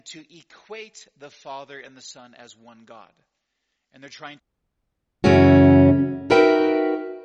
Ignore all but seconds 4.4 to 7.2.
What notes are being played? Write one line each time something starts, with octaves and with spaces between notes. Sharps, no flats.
F#2 C#3 E3 A3 C#4 F#4
D#4 F#4 A#4 B4 E5 G5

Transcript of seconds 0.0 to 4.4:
to equate the Father and the Son as one God. And they're trying